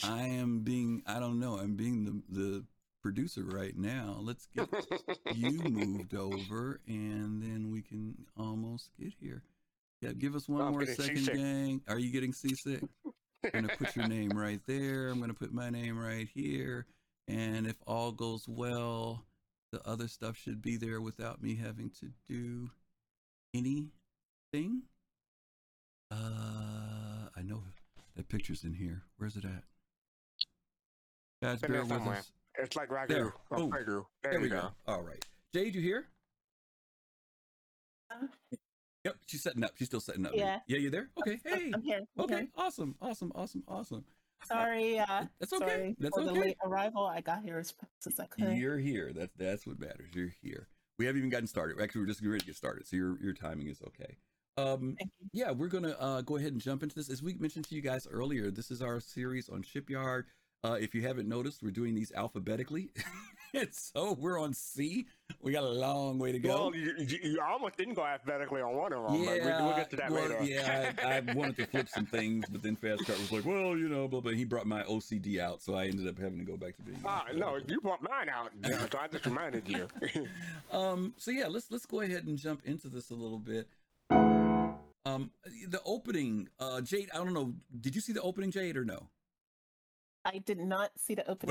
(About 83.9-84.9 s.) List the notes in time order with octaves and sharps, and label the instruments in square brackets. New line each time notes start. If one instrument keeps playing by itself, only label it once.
[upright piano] D2 E3 G#4 F#5